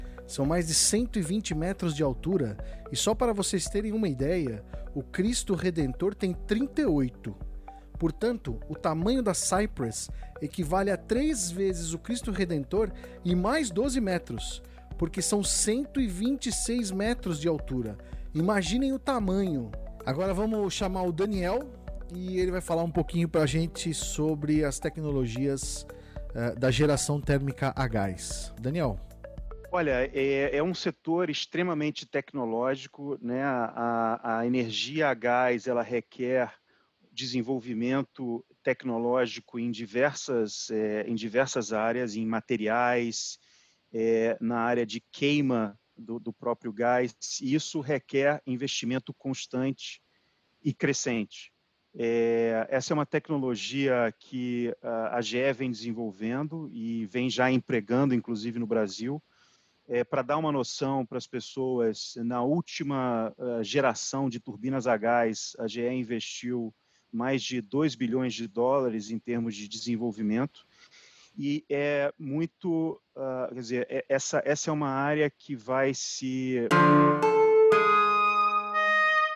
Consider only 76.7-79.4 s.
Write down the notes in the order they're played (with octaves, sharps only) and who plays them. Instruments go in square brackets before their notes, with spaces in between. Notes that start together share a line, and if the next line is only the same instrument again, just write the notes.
[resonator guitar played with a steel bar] D3 F3
A4
[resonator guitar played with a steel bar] G#3 [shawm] D#6
[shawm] D#5